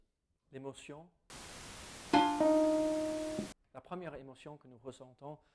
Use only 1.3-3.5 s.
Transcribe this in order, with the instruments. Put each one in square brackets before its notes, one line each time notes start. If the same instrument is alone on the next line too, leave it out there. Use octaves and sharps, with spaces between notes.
[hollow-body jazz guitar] D4 F4 G#5
[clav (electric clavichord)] D#4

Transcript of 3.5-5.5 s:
la première émotion que nous ressentons